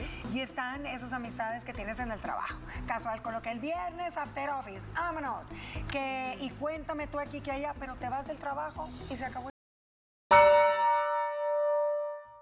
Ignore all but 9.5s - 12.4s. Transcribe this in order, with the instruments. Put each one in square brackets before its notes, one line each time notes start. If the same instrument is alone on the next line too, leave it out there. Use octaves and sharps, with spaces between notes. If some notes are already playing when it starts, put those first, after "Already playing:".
[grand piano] D5 A#5 E6 F#6 C#7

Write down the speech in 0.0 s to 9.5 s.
Y están esas amistades que tienes en el trabajo. Casual, con lo que el viernes, after office, vámonos. Que, y cuéntame tú aquí que allá, pero te vas del trabajo y se acabó